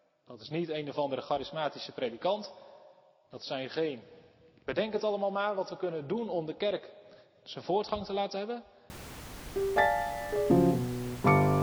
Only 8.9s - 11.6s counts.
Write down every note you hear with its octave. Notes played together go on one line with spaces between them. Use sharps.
G4
D5 F5 G#5 A5 A6 B6
G#4 D5
C#3 F3 F#3
B2
G1 G3 F5 A5 D6 C#7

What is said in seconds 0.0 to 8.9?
Dat is niet een of andere charismatische predikant. Dat zijn geen. Bedenk het allemaal maar wat we kunnen doen om de kerk zijn voortgang te laten hebben.